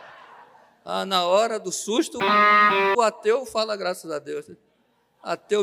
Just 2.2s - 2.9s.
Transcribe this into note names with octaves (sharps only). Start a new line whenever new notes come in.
G3
G#3
G3